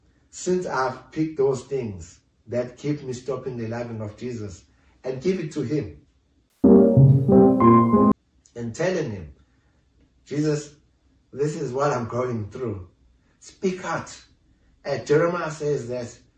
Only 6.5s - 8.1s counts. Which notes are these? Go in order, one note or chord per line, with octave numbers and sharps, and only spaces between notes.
G3 A#3 C#4
C#3
G3 C4
A#2 C6
G#3 C4